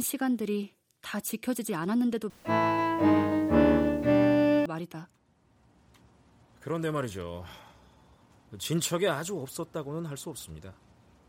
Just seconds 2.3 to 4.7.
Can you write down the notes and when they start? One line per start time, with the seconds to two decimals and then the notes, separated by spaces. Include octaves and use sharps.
2.46 A2 E3 A3 E4
2.98 G2 D#3 G#3 D#4
3.50 D#2 C#3 E3 D4
4.03 B2 G3 D4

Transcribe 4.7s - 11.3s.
말이다. 그런데 말이죠. 진척이 아주 없었다고는 할수 없습니다.